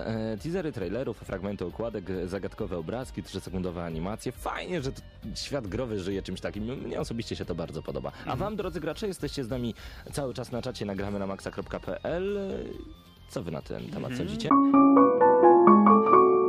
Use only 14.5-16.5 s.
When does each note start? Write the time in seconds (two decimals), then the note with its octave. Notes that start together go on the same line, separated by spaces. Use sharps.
14.51 C#4 C#6
14.74 C#4 D6
14.96 B4 C#6
15.21 B4 A5
15.43 F4 G#5
15.67 G#3 C#6
15.86 C#6
15.90 A4 D6
16.06 D6
16.13 F#4 C#6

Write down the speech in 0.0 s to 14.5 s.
E, teasery trailerów, fragmenty okładek, zagadkowe obrazki, 3-sekundowe animacje. Fajnie, że świat growy żyje czymś takim. Mnie osobiście się to bardzo podoba. A wam, drodzy gracze, jesteście z nami cały czas na czacie na gramy na maxa.pl. Co wy na ten temat sądzicie?